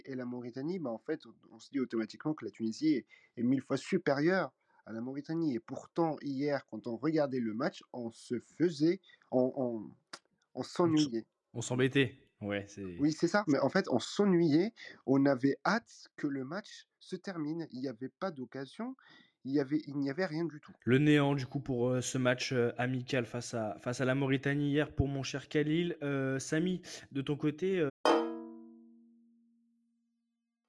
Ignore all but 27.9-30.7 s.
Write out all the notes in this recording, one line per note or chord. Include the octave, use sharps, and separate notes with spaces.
A#3 E4 D#5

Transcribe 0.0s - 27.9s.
et la Mauritanie, bah en fait, on, se dit automatiquement que la Tunisie est, mille fois supérieure à la Mauritanie. Et pourtant, hier, quand on regardait le match, on se faisait, on, on, s'ennuyait. On s'embêtait. Ouais, oui, c'est ça. Mais en fait, on s'ennuyait. On avait hâte que le match se termine. Il n'y avait pas d'occasion il n'y avait, rien du tout. Le néant, du coup, pour euh, ce match euh, amical face à, face à la Mauritanie hier pour mon cher Khalil. Euh, Samy, de ton côté,